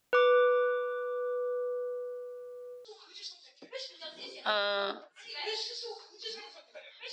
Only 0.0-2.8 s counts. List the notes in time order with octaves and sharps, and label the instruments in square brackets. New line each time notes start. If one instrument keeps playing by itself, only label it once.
[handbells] B4 D6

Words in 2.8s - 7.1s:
あ